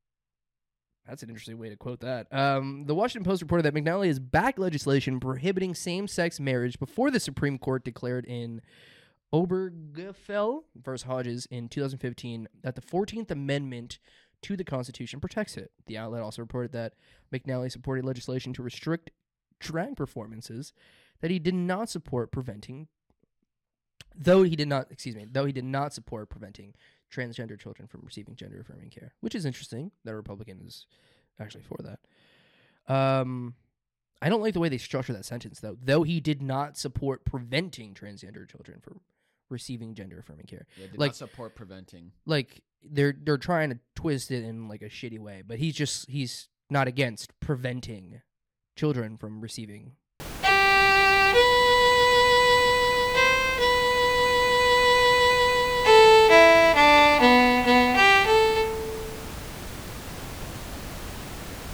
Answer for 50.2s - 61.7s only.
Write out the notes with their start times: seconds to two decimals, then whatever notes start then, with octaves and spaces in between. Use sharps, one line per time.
50.44 G4
51.34 B4
53.14 C5
53.59 B4
55.85 A4
56.30 E4
56.75 D4
57.20 B3
57.65 B3
57.96 G4
58.26 A4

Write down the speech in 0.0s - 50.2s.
That's an interesting way to quote that. Um, the Washington Post reported that McNally has backed legislation prohibiting same-sex marriage before the Supreme Court declared in Obergefell versus Hodges in 2015 that the 14th Amendment to the Constitution protects it. The outlet also reported that McNally supported legislation to restrict drag performances that he did not support preventing though he did not excuse me though he did not support preventing transgender children from receiving gender affirming care which is interesting that a republican is actually for that. Um i don't like the way they structure that sentence though. Though he did not support preventing transgender children from receiving gender affirming care. Yeah, did Like- not support preventing. like they're they're trying to twist it in like a shitty way but he's just he's not against preventing children from receiving